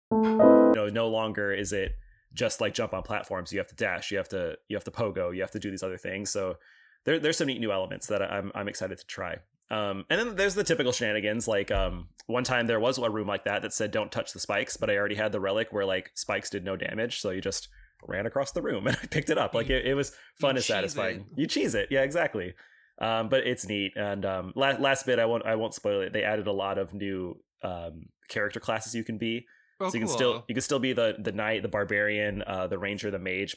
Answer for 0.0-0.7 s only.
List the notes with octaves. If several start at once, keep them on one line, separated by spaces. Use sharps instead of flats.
A3
C4 E4 B4 D#5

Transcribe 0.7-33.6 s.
know no longer is it just like jump on platforms. You have to dash, you have to you have to pogo, you have to do these other things. So there, there's some neat new elements that I'm I'm excited to try. Um, and then there's the typical shenanigans. Like um, one time there was a room like that that said don't touch the spikes, but I already had the relic where like spikes did no damage, so you just ran across the room and I picked it up. Like it, it was fun You and satisfying. You cheese it, yeah, exactly. Um, but it's neat. And um, last last bit, I won't I won't spoil it. They added a lot of new um, character classes you can be. oh, so you can cool. still you can still be the the knight, the barbarian, uh, the ranger, the mage.